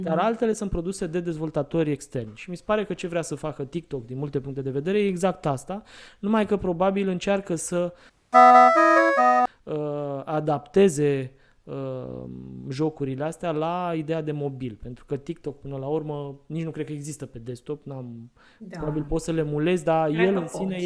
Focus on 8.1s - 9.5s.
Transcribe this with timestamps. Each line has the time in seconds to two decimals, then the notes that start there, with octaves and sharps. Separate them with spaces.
8.34 B3 E5
8.54 E5
8.76 E4 D#5
8.96 C#5
9.17 B3 D#5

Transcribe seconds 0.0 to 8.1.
dar altele sunt produse de dezvoltatori externi. Și mi se pare că ce vrea să facă TikTok din multe puncte de vedere e exact asta, numai că probabil încearcă să